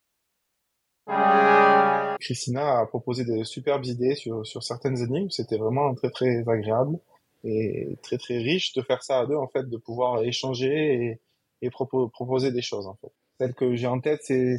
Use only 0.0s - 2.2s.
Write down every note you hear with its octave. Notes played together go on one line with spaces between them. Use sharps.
C#3 G3 G#3 G#4